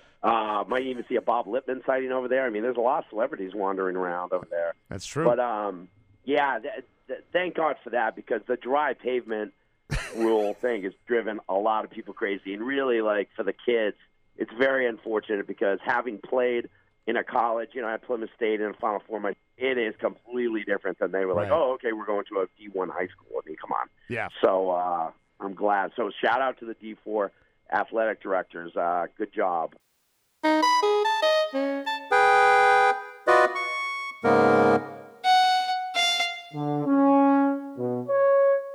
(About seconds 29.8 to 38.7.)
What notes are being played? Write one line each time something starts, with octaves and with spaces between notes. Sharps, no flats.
D#4
B5
G#4
A5
D#5
C#4
A5
G#4 B4 G5
F4 F#4 B4 D5 D#5
C#6
G#2 C#3 G#3 A#3 B3 A#4
F#5
F5
D3
C#4
B2
C#5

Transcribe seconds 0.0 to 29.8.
Uh, might even see a Bob Lippman sighting over there. I mean, there's a lot of celebrities wandering around over there. That's true. But um, yeah, th- th- thank God for that because the dry pavement rule thing has driven a lot of people crazy, and really, like for the kids, it's very unfortunate because having played in a college, you know, at Plymouth State in a Final Four, my, it is completely different than they were like, oh, okay, we're going to a D1 high school. I mean, come on. yeah. So uh, I'm glad. So shout out to the D4 athletic directors. Uh, good job.